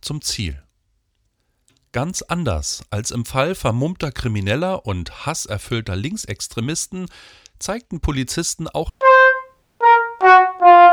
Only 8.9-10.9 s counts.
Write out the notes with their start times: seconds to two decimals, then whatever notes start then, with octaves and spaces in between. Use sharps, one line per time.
9.03 C5
9.82 A#4
10.23 F#4
10.62 F4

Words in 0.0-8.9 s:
zum Ziel. Ganz anders als im Fall vermummter Krimineller und hasserfüllter Linksextremisten zeigten Polizisten auch